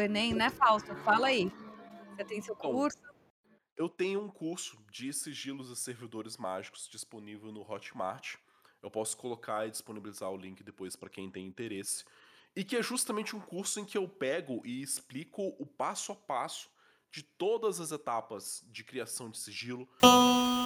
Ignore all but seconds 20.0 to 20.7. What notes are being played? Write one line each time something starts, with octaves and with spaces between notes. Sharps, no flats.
B3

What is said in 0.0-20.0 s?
o Enem, né, Fausto? Fala aí. Você tem seu curso? Eu tenho um curso de sigilos e servidores mágicos disponível no Hotmart. Eu posso colocar e disponibilizar o link depois para quem tem interesse. E que é justamente um curso em que eu pego e explico o passo a passo de todas as etapas de criação de sigilo,